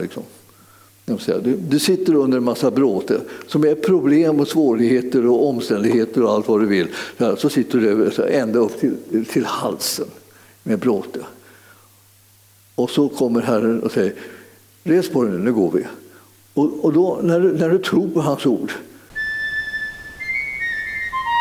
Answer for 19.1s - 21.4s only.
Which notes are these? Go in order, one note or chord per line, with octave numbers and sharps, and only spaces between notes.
A6
C7
C#7
A#6
A6
C7
A#6
C6
A#5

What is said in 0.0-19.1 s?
Liksom. Du, du sitter under en massa bråte som är problem och svårigheter och omständigheter och allt vad du vill. Så sitter du ända upp till, till halsen med bråte. Och så kommer Herren och säger, res på dig nu, nu går vi. Och, och då, när, du, när du tror på hans ord